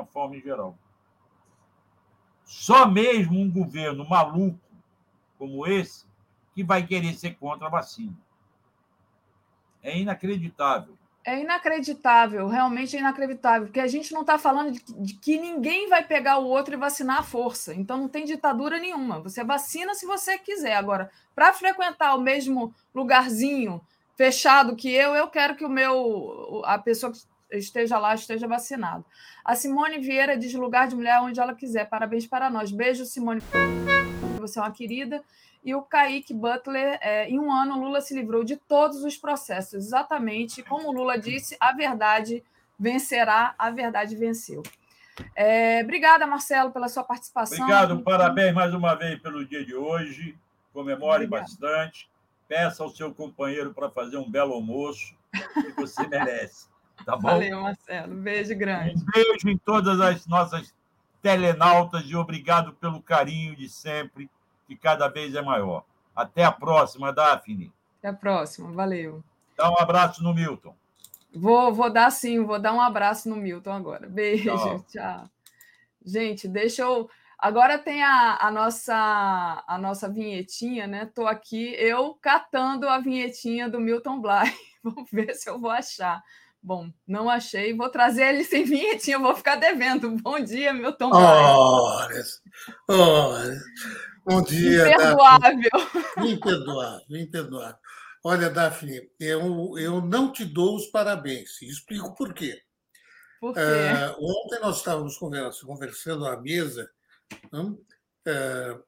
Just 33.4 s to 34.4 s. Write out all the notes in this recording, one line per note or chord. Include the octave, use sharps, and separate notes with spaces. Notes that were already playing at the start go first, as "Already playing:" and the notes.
F2 F3 B3 F4 A#4 C#5
C#5
A#2 F3 B3 F#4